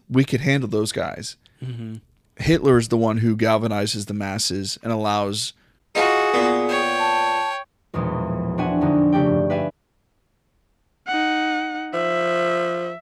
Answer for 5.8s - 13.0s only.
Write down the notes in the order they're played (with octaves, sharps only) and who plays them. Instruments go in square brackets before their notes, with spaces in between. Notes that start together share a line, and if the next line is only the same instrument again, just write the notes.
[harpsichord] D#4 F4 [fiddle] F#4 [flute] G#4
[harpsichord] A#2 B3
[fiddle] C#5 G5
[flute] A5
[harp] E1 B1 E2 A#2 F3 G#3
C4 D4 F#4 E5 F#5 G#5
F2 D3 F3 D#4
C#3 A3 G4 D5 G5
G2
B4 D5 E5 F5 G#5
[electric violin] D#4 F#5
[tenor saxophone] F3 [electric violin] E5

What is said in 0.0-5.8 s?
we could handle those guys. Hitler is the one who galvanizes the masses and allows